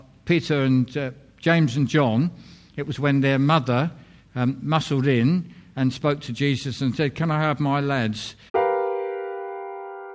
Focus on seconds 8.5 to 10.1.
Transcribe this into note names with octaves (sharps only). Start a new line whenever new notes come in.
G4 A#4 B4 F5